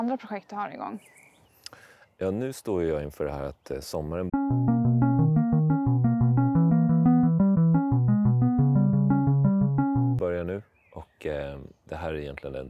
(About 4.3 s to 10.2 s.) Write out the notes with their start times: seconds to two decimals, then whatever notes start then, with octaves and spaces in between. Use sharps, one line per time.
4.34 C#4
4.50 B2
4.68 A#3
4.85 B2
5.02 C#4
5.19 D#3
5.36 A#3
5.52 D#3
5.70 C#4
5.86 B2
6.04 A#3
6.21 B2
6.37 C#4
6.55 E3
6.71 A#3
6.89 E3
7.06 B3
7.23 E3
7.40 G3
7.57 E3
7.74 C#4
7.92 B2
8.08 G#3
8.25 B2
8.42 B3
8.59 C#3
8.75 G3
8.93 C#3
9.10 C#4
9.27 C#3
9.44 G3
9.61 C#3
9.78 C#4
9.95 B2